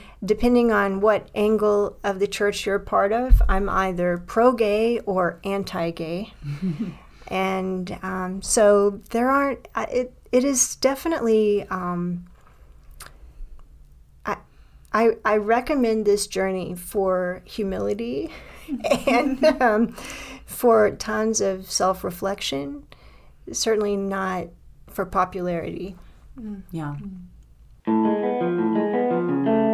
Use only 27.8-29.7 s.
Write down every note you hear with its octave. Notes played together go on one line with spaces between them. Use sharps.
A2
G#3
B3
F3
A2
G#3
B3
F3
C#3
A3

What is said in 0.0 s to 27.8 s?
depending on what angle of the church you're part of, I'm either pro gay or anti gay and um, so there aren't it, it is definitely um, I, I, I recommend this journey for humility and um, for tons of self-reflection certainly not for popularity Mm. Yeah. Mm.